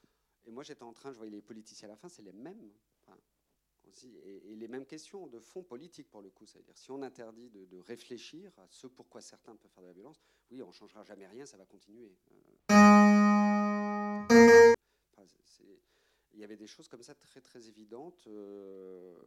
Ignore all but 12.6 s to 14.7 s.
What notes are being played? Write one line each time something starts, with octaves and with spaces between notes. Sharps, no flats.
G#3
A#3
A#3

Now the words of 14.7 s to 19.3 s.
Euh, il y avait des choses comme ça très très évidentes